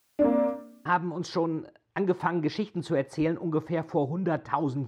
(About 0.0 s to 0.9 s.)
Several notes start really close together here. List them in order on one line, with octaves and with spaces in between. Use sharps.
D4 C4 A#3